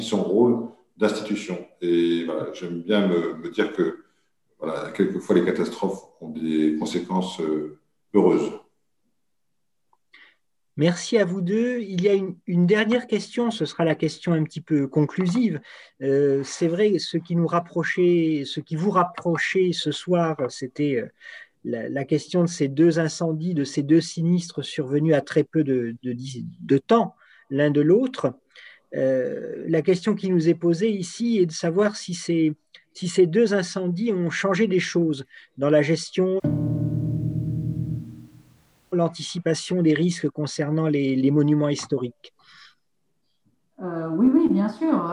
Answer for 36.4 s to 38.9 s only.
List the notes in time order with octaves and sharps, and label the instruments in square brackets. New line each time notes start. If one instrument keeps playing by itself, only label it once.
[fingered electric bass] E1 A#2 D#3 D4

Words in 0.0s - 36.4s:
son rôle d'institution. Et voilà, j'aime bien me, me, dire que voilà, quelquefois les catastrophes ont des conséquences heureuses. Merci à vous deux. Il y a une, dernière question, ce sera la question un petit peu conclusive. Euh, c'est vrai, ce qui nous rapprochait, ce qui vous rapprochait ce soir, c'était euh, la, question de ces deux incendies, de ces deux sinistres survenus à très peu de, temps l'un de l'autre. Euh, la question qui nous est posée ici est de savoir si ces, si ces deux incendies ont changé des choses dans la gestion,